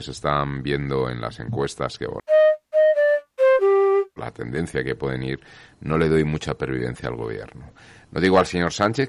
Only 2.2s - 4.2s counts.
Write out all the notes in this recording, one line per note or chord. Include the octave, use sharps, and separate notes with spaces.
D#5
D#5
D5
C5
G4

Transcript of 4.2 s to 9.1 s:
la tendencia que pueden ir, no le doy mucha pervivencia al gobierno. No digo al señor Sánchez